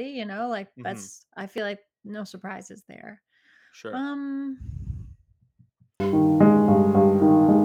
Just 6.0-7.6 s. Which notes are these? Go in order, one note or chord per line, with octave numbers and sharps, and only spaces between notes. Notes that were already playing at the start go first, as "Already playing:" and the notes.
Already playing: G2
D#3
G#3
G2
G2
D#3
G#3